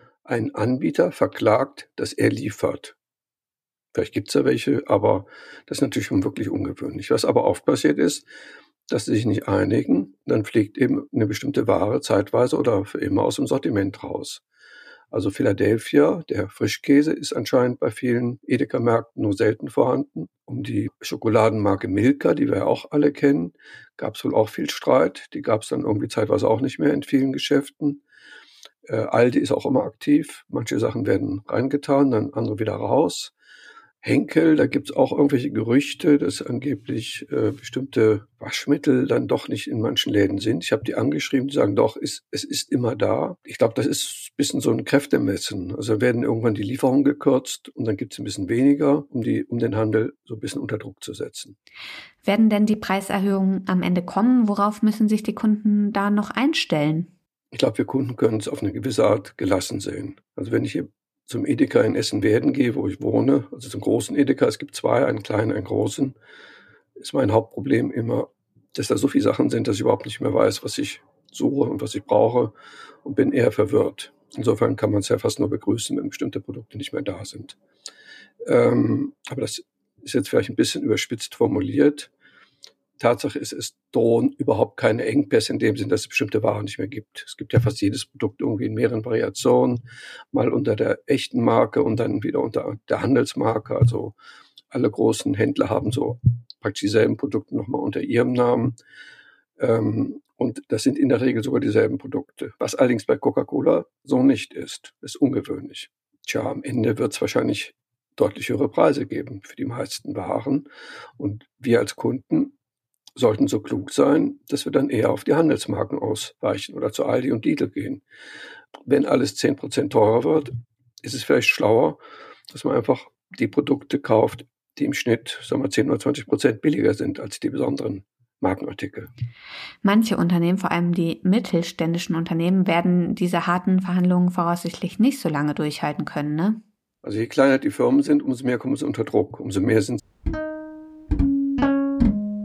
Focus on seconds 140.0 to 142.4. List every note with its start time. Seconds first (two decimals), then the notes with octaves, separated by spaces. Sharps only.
140.26 E4
140.33 D#4
141.11 D#4
141.19 C#4
141.58 B3
141.62 C#4
142.00 A#3
142.05 G#3